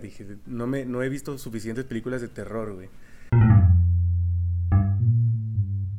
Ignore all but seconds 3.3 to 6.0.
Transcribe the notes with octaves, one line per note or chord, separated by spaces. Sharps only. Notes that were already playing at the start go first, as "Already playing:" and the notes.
A#2
A2
G2
F2
G2
A#2
A2
G2